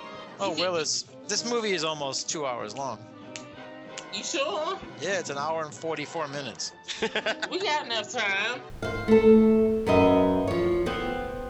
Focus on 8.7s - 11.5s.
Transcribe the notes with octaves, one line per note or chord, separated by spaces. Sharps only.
C5 F5
A3 A4
F#2 B4 D#5 E5
F3 C#5
B3 C4 C5